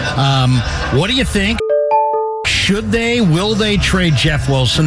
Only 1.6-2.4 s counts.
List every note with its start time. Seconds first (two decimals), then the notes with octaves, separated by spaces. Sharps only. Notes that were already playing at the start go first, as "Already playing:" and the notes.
Already playing: A4
1.70 D5
1.91 A5
2.13 A4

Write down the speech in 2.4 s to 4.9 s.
Should they, will they trade Jeff Wilson?